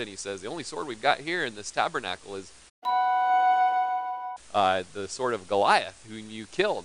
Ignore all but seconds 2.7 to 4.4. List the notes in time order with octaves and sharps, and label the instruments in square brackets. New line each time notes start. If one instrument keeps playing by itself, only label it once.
[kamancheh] F#5 [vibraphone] B5